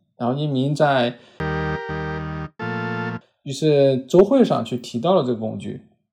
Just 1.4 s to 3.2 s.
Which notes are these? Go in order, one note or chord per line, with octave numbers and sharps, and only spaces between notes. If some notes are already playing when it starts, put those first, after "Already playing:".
Already playing: D#2 D#3 G3 G4 A#4
D#2 D#3 G3
A#2 F3 A3 F4 A4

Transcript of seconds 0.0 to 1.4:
然后英明在